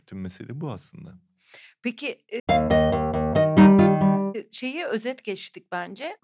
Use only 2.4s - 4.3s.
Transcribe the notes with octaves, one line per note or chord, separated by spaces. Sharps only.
D#2 F5
D#2 D#5
D#2
D#2
D#3 D#5
G3 D#4
D#3 F4
G3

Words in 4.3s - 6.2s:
şeyi özet geçtik bence.